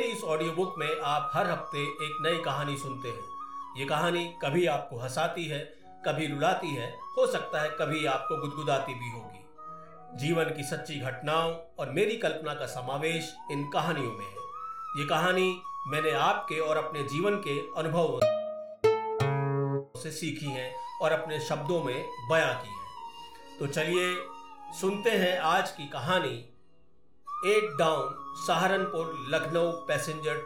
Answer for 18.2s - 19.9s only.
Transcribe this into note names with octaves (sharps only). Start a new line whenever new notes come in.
D#5
A4
C#3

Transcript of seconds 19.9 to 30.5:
से सीखी है और अपने शब्दों में बयां की तो चलिए सुनते हैं आज की कहानी। Eight down, Saharanpur, Lucknow passenger